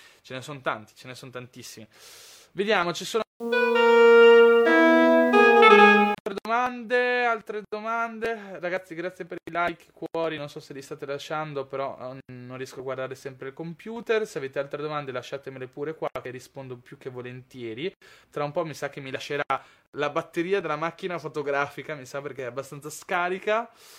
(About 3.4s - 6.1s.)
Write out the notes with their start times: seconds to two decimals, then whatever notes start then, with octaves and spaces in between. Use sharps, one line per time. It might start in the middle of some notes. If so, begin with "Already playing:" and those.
Already playing: A#3
3.52 B4
3.75 A#4
4.65 B3 E4
5.33 A#3 G#4
5.56 G#4
5.62 A4
5.67 G#3 G#4
5.78 G#4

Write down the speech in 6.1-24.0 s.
domande, altre domande. Ragazzi, grazie per i like, cuori, non so se li state lasciando, però eh, non riesco a guardare sempre il computer. Se avete altre domande lasciatemele pure qua che rispondo più che volentieri. Tra un po' mi sa che mi lascerà la batteria della macchina fotografica, mi sa perché è abbastanza scarica.